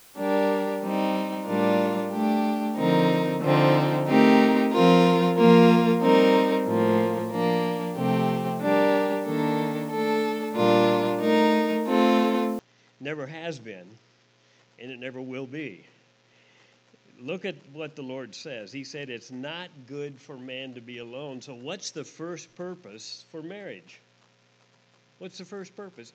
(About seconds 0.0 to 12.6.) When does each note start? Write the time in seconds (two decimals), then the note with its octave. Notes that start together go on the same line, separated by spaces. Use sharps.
0.17 G3 D4 G4 A#4
0.82 G3 C4 D#4
1.47 A2 G3 D4 F4 A#4
2.12 A3 D4 G4
2.77 D3 F3 C4 D#4 A#4
3.41 D3 F3 C4 D#4
4.07 A3 C4 D#4 G4 A#4
4.72 F3 C4 F4 A#4
5.36 F3 A#3 F4 A#4
6.01 G3 C4 D#4 A#4
6.66 A2 F3 A#3
7.31 F3 A#3 D4
7.95 C3 F3 A3 C4 G4
8.61 G3 D4 G4 A#4
9.25 D#3 A#3 D4 A4
9.91 A3 D4 A4
10.55 A#2 G3 D4 F4 A#4
11.20 A3 D#4 A#4
11.85 A3 C4 F4 A4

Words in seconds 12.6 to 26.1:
Never has been, and it never will be look at what the Lord says. He said it's not good for man to be alone. So, what's the first purpose for marriage? What's the first purpose?